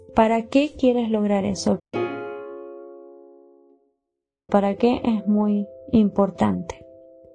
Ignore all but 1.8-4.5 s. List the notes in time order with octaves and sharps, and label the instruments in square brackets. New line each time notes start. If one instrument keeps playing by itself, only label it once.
[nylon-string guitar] C#4 F4 G#4